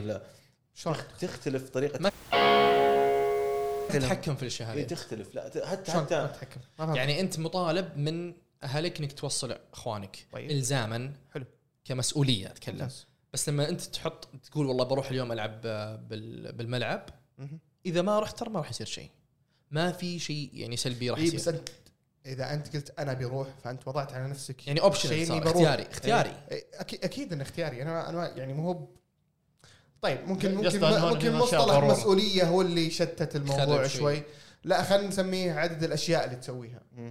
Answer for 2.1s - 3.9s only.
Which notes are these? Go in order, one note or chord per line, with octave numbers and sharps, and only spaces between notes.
G#4 B4 C#5 F5